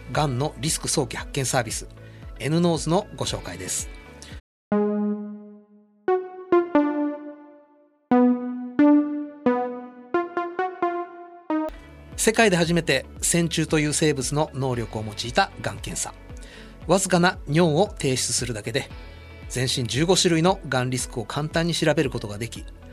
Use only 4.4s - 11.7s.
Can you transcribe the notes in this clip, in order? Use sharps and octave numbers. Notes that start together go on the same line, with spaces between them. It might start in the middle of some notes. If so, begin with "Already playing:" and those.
G#3
F#4
F4
D4
B3
D4
B3
F4
F4
F#4
F4
D#4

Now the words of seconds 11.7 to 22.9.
世界で初めて線虫という生物の能力を用いたがん検査。わずかな尿を提出するだけで 全身15種類のがんリスクを簡単に調べることができ